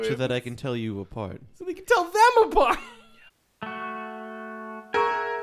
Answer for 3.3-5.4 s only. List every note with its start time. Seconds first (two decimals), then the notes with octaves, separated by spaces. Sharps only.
3.63 A3 F#4
4.94 G#4 A#4 E5 F#5 G#5 C#6